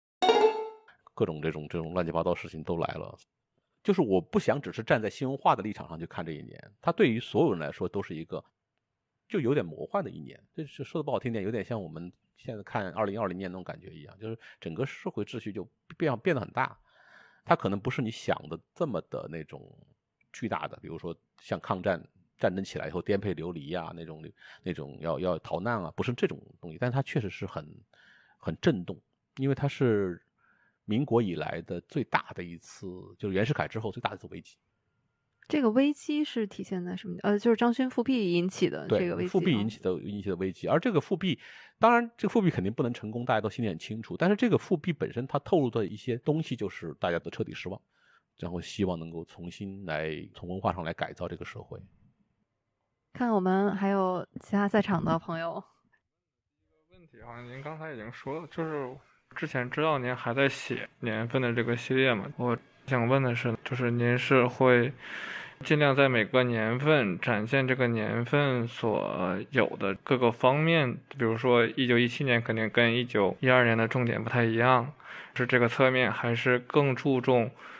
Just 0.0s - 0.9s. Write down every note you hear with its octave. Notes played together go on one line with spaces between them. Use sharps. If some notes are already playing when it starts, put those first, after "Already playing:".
F#4
A#4
G#4
A4